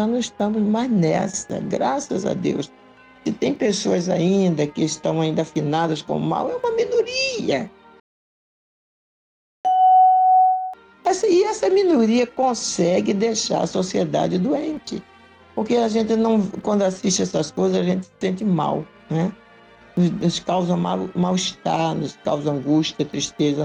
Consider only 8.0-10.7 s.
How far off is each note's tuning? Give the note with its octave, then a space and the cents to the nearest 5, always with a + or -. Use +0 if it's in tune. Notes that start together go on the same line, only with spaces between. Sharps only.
F#5 +15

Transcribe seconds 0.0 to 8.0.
não estamos mais nessa. Graças a Deus. Se tem pessoas ainda que estão ainda afinadas com o mal, é uma minoria.